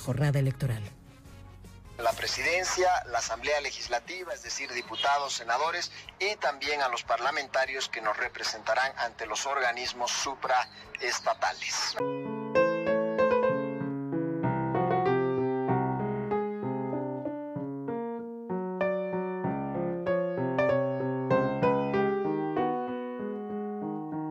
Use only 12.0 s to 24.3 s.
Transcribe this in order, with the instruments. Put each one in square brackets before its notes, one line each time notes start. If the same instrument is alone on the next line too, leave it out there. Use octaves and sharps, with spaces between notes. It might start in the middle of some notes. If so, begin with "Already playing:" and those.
Already playing: [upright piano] C#3 [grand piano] B4
[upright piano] A3
[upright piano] E3 [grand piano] C5
[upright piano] A3 [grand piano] C#5
[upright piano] A3 [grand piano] C5
[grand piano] B4
C5
[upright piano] C#3
C#3
E3
C2
[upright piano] F3 [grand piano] F#4
[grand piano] F#4
[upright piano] C3 [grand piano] G4
[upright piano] C3
[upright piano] C2 [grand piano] F#4
[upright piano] G#3
[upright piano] G#3 [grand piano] G#4
[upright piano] C3
D4
D4
C#3
A#3
A#3
F#3
[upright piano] F#3 [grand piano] D5
[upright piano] F#3
C#2
F3
[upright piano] F3 [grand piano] C#5
[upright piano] C3
[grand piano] D5
[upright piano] C3 [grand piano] C#5
[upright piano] C3
[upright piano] C#2 [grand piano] C5
[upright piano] C#2 [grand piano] B4
[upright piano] G#3 [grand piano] G4
[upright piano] D#3
[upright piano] B3 [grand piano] F#4
[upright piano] B3
G#3
G#3
D#3
D#3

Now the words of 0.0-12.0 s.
jornada electoral la presidencia, la Asamblea Legislativa, es decir, diputados, senadores, y también a los parlamentarios que nos representarán ante los organismos supraestatales.